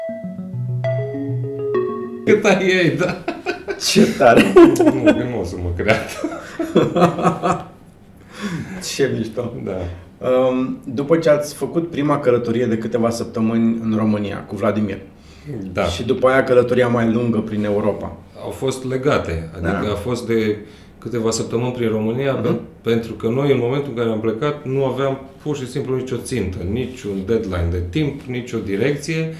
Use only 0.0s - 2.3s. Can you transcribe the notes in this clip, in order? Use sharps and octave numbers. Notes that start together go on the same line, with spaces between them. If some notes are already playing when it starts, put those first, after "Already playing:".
Already playing: E5
A#3
F#3
F#3
B2
B2
B2 E5
G#4
C#4
B2
G#4
G#4
A#3 F#4
A#3
A#3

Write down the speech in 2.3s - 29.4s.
Cât ai ei, da. Ce tare! nu, eu nu o să mă creadă. Ce mișto! Da. Um, După ce ați făcut prima călătorie de câteva săptămâni în România cu Vladimir Da. și după aia călătoria mai lungă prin Europa, Au fost legate, adică Da. a fost de câteva săptămâni prin România, Mhm. pe- pentru că noi în momentul în care am plecat nu aveam pur și simplu nicio țintă, niciun deadline de timp, nicio direcție.